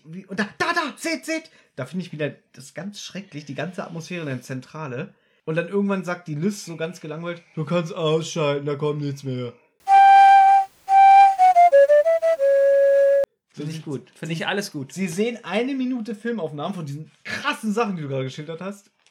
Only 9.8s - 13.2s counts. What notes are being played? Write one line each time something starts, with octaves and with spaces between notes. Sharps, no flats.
G5
G5
F#5
F5
C#5
D5
E5
E5
C#5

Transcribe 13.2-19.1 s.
Finde ich gut. Finde ich alles gut. Sie sehen eine Minute Filmaufnahmen von diesen krassen Sachen, die du gerade geschildert hast.